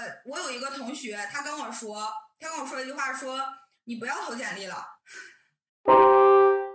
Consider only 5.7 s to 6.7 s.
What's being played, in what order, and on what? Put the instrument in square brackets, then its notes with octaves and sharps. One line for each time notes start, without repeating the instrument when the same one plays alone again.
[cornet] G4 [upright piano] C5 A#5 C6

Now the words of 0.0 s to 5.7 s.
我有一个同学，他跟我说，他跟我说一句话，说你不要投简历了。